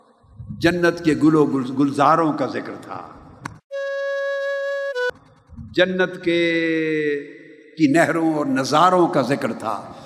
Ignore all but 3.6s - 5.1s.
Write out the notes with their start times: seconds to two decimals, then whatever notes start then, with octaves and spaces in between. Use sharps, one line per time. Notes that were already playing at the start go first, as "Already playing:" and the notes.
3.71 C#5
4.94 B4